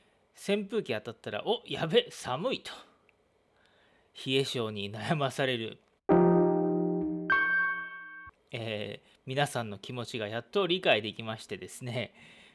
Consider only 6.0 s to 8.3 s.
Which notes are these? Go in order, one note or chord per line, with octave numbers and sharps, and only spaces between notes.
F3 D#4 G4
C#6 G6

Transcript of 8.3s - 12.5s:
えー、皆さんの気持ちがやっと理解できましてですね、